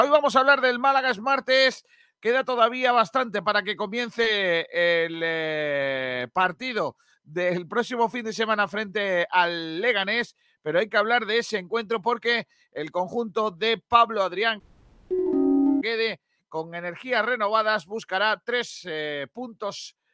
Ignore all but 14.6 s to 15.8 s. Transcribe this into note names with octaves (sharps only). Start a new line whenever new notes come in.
F#4
E4
D#4
C#4
D#4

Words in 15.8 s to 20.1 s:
Guede con energías renovadas buscará tres eh, puntos